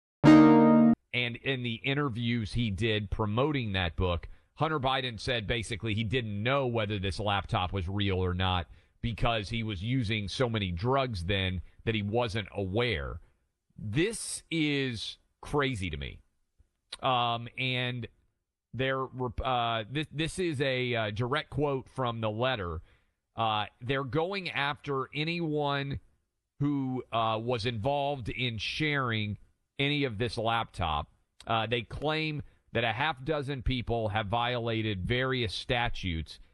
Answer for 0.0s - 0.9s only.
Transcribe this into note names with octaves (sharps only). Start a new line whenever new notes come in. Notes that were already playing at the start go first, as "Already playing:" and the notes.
D3 A#3 D#4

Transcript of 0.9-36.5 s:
and in the interviews he did promoting that book, Hunter Biden said basically he didn't know whether this laptop was real or not because he was using so many drugs then that he wasn't aware. This is crazy to me. Um, and there, uh, this, this is a uh, direct quote from the letter. Uh, they're going after anyone who uh, was involved in sharing any of this laptop. Uh, they claim that a half dozen people have violated various statutes